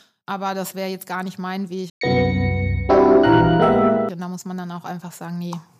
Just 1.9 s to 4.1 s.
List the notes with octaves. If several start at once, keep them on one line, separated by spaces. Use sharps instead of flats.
C2 F#2 B3 A#6 C#7
G3 C4 D4 E4 F#4 G4
A#1 E3 F5 A#5 F#6
G#3 A#3 B3 G4 E5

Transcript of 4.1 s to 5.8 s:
Und da muss man dann auch einfach sagen, nee,